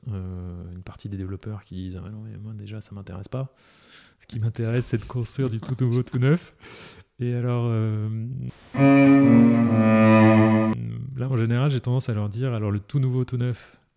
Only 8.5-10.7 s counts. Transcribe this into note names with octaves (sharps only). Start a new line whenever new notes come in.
C#3
A#2
A2